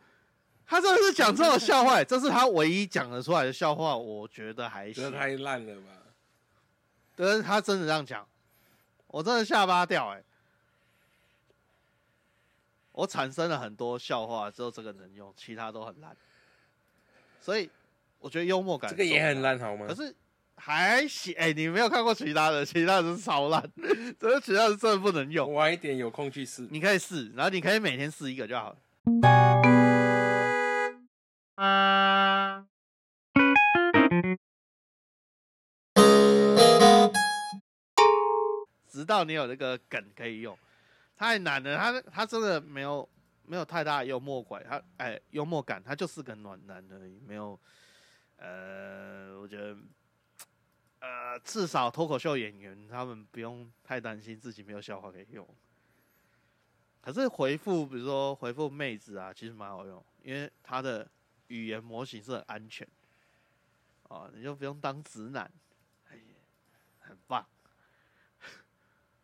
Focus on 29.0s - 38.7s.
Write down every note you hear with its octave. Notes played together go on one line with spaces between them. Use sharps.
A#3
B2 G3 F#4 F#5 G#5 D#6
B3 G#4 B4
G3
C#4 B4
G#5
F4
C4 C#4 D#4 E4 A#4
F3
F#3
C#2 G#3 D#5 A#5
E3 A#3 G#4 D#5
G#3 A#3 B3
G#5
G#4 A4 G#5 A#5 C6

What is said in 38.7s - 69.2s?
直到你有那个梗可以用。太难了，他他真的没有没有太大的幽默感，他哎幽默感，他就是个暖男而已，没有呃，我觉得呃至少脱口秀演员他们不用太担心自己没有笑话可以用。可是回复，比如说回复妹子啊，其实蛮好用，因为他的语言模型是很安全，哦，你就不用当直男，哎呀，很棒。